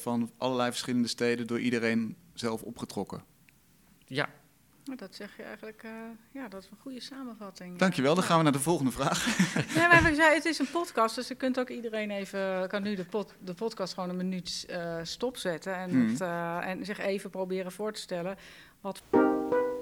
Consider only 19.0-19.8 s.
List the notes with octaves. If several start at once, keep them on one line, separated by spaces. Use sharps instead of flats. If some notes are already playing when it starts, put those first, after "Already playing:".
C4 D#4 G4 A#4
B4